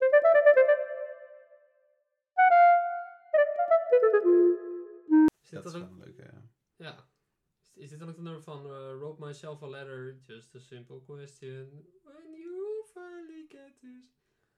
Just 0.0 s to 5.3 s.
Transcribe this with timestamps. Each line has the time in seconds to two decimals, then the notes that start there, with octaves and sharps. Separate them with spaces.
0.02 C5
0.13 D5
0.24 E5
0.34 D5
0.46 D5
0.57 C5
0.68 D5
2.38 F#5
2.51 F5
3.34 D#5
3.38 D5
3.59 F5
3.71 E5
3.92 B4
4.03 A4
4.13 G#4
4.25 F4
5.11 D#4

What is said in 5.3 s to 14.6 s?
Is Dat is wel een leuke... ja. ja. Is, is dit dan ook de nummer van eh, Wrote myself a letter, just a simple question. When you finally get this...